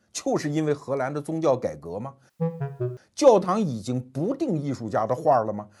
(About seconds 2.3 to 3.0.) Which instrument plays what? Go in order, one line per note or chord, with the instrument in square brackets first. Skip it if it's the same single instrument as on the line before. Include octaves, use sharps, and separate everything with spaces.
[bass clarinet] E3
C#3
B2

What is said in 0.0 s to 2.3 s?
就是因为荷兰的宗教改革吗？